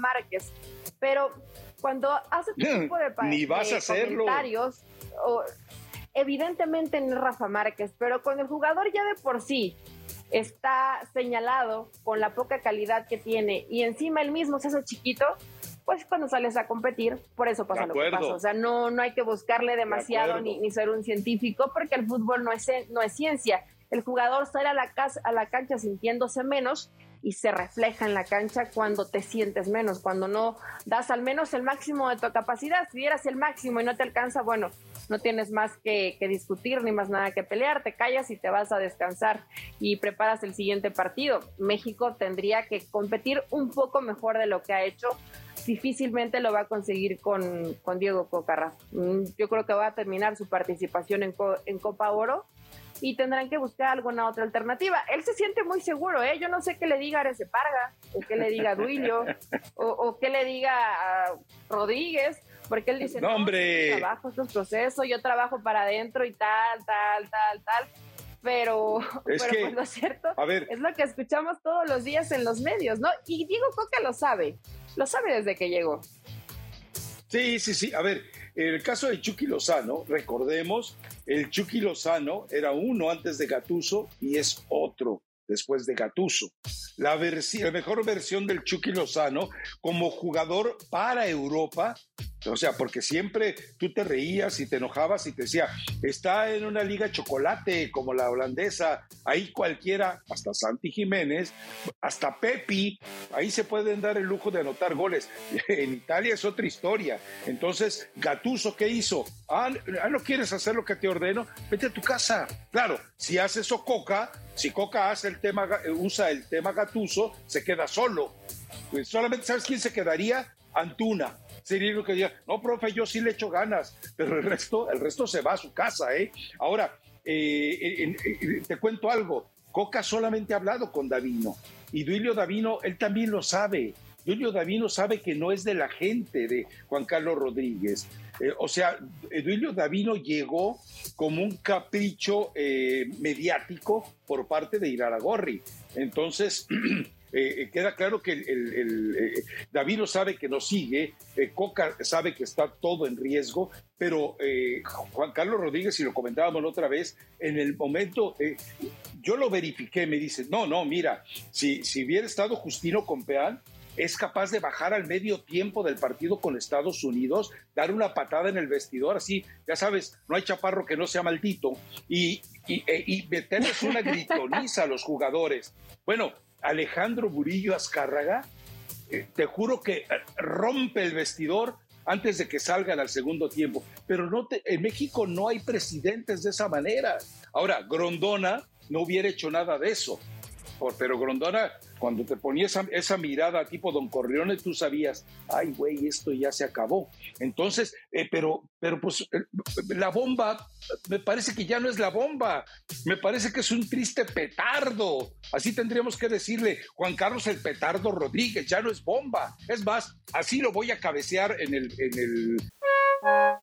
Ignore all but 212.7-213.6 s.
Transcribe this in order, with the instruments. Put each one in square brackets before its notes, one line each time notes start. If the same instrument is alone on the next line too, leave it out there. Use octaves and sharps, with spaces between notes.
[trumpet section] C#5
G#3 C#5 G#5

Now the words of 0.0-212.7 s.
Márquez, pero cuando hace este tipo de, Ni vas a hacerlo. comentarios, evidentemente no es Rafa Márquez, pero con el jugador ya de por sí está señalado con la poca calidad que tiene y encima él mismo se hace chiquito, pues cuando sales a competir, por eso pasa lo que pasa. O sea, no, no hay que buscarle demasiado ni, ni, ser un científico porque el fútbol no es, no es ciencia. El jugador sale a la, casa, a la cancha sintiéndose menos y se refleja en la cancha cuando te sientes menos, cuando no das al menos el máximo de tu capacidad. Si dieras el máximo y no te alcanza, bueno, no tienes más que, discutir ni más nada que pelear, te callas y te vas a descansar y preparas el siguiente partido. México tendría que competir un poco mejor de lo que ha hecho difícilmente lo va a conseguir con, Diego Cocarra. Mm, yo creo que va a terminar su participación en, en Copa Oro y tendrán que buscar alguna otra alternativa. Él se siente muy seguro, ¿eh? Yo no sé qué le diga a Arece Parga, o qué le diga a Duilio, o, qué le diga a Rodríguez, porque él dice, no, hombre, trabajo estos procesos, yo trabajo para adentro y tal, tal, tal, tal. Pero, es pero que, pues lo cierto a ver, es lo que escuchamos todos los días en los medios, ¿no? Y Diego Coca lo sabe, lo sabe desde que llegó. Sí, sí, sí. A ver, en el caso de Chucky Lozano, recordemos, el Chucky Lozano era uno antes de Gatuso y es otro después de Gatuso. La, la mejor versión del Chucky Lozano como jugador para Europa o sea, porque siempre tú te reías y te enojabas y te decía, está en una liga chocolate como la holandesa, ahí cualquiera, hasta Santi Jiménez, hasta Pepi, ahí se pueden dar el lujo de anotar goles. En Italia es otra historia. Entonces, Gatuso, ¿qué hizo? Ah, ah ¿no quieres hacer lo que te ordeno? Vete a tu casa. Claro, si hace eso Coca, si Coca hace el tema, usa el tema Gatuso, se queda solo. Pues solamente, ¿sabes quién se quedaría? Antuna sería lo que diga, no, profe, yo sí le echo ganas, pero el resto, el resto se va a su casa, ¿eh? Ahora, eh, te cuento algo, Coca solamente ha hablado con Davino y Duilio Davino, él también lo sabe. Duilio Davino sabe que no es de la gente de Juan Carlos Rodríguez. Eh, o sea, Duilio Davino llegó como un capricho eh, mediático por parte de Iraragorri. Entonces, Eh, eh, queda claro que el, eh, David lo sabe que nos sigue, Coca sabe que está todo en riesgo, pero Juan Carlos Rodríguez, y lo comentábamos la otra vez, en el momento, yo lo verifiqué, me dice, no, no, mira, si, si hubiera estado Justino Compeán, es capaz de bajar al medio tiempo del partido con Estados Unidos, dar una patada en el vestidor, así, ya sabes, no hay chaparro que no sea maldito, y, y, y meterles una gritoniza a los jugadores. Bueno, Alejandro Burillo Azcárraga, eh, te juro que eh, rompe el vestidor antes de que salgan al segundo tiempo. Pero no en México no hay presidentes de esa manera. Ahora, Grondona no hubiera hecho nada de eso. pero Grondona cuando te ponía esa, mirada tipo Don Corleone, tú sabías, ay, güey, esto ya se acabó. Entonces, eh, pero, pero pues eh, la bomba, me parece que ya no es la bomba, me parece que es un triste petardo. Así tendríamos que decirle, Juan Carlos el petardo Rodríguez, ya no es bomba. Es más, así lo voy a cabecear en, el,